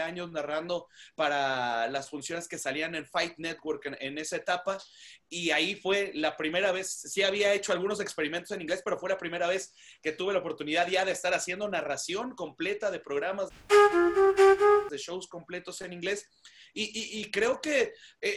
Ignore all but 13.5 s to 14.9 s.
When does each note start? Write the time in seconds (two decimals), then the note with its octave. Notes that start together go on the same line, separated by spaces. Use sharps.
13.70 G#4
13.92 F4
14.15 G4
14.37 G4
14.59 G#4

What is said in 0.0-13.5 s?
años narrando para las funciones que salían en Fight Network en, esa etapa. Y ahí fue la primera vez, sí había hecho algunos experimentos en inglés, pero fue la primera vez que tuve la oportunidad ya de estar haciendo narración completa de programas,